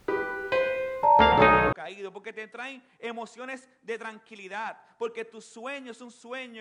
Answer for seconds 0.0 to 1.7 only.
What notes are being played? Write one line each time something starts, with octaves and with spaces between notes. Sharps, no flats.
G4 B4
B4 C5
D5 A5 A#5
D2 A3 A#3 F5
B1 D#3 D#4 A4 C#5 G#5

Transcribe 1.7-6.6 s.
caído, porque te traen emociones de tranquilidad, porque tu sueño es un sueño